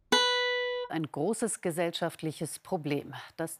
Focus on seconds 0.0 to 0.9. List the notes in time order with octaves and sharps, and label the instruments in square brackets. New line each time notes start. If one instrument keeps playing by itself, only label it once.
[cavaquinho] B4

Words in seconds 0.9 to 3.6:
ein großes gesellschaftliches Problem. Das